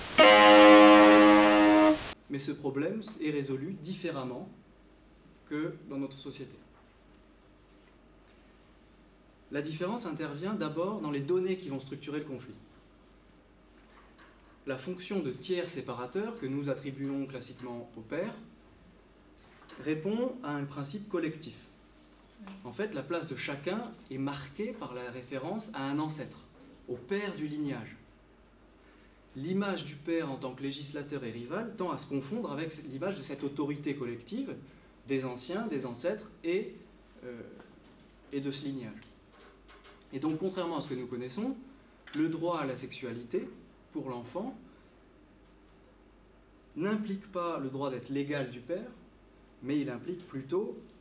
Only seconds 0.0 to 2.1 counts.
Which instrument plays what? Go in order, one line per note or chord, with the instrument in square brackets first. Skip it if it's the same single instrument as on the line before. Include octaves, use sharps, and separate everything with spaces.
[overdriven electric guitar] D#4 C5